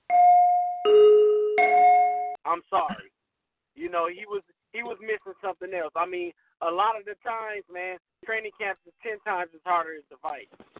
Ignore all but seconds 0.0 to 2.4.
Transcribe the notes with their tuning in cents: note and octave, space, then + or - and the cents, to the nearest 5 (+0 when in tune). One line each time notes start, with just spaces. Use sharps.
F5 +35
G#4 +30
F#5 -45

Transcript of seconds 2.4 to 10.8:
I'm sorry. You know, he was he was missing something else. I mean, a lot of the times, man, training camps is ten times as harder as the fight.